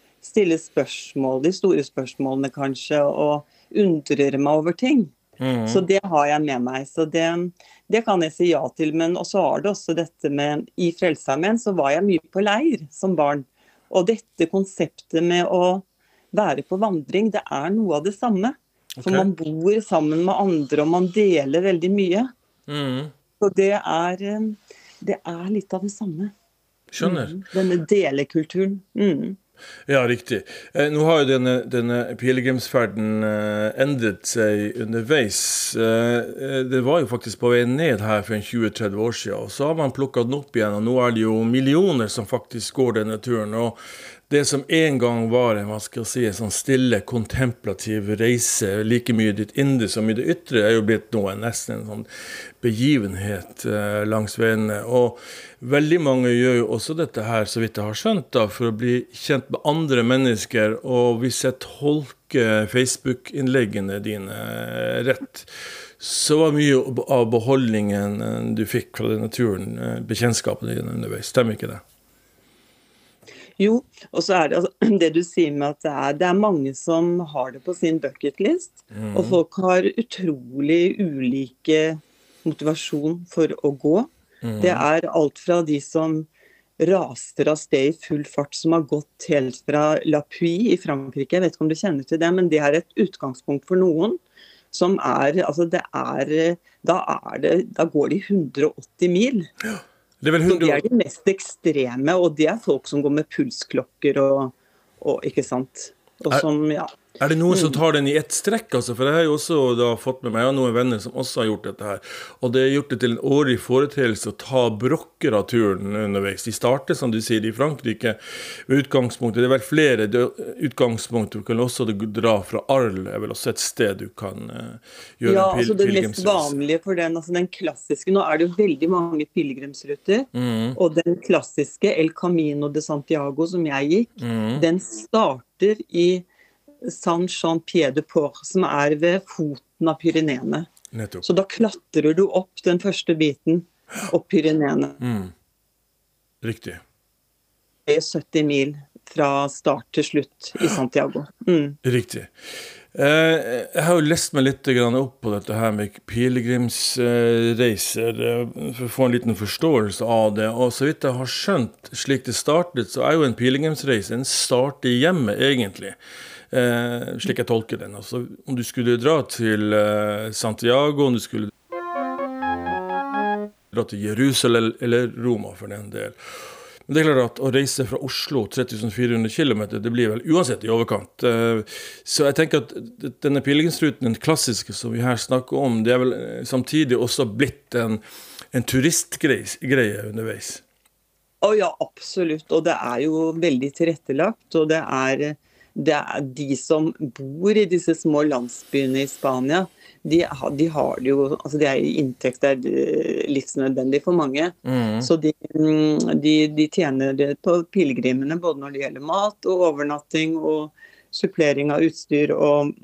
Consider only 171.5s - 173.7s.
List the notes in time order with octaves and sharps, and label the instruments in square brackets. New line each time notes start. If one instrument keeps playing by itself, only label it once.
[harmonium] F4 [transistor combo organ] C5
[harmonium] C4 [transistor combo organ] C#5
[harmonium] C4 [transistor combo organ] C#5
[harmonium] F2 [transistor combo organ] G#5
[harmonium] F#3 [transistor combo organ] G#5
[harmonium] C#4 [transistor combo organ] G#5
[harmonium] G#3 [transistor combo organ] G#5